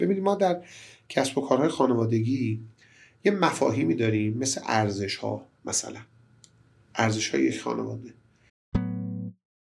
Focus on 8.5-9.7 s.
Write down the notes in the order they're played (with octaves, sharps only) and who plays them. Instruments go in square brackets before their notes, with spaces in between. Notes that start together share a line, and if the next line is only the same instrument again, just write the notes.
[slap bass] A2 F#3 B3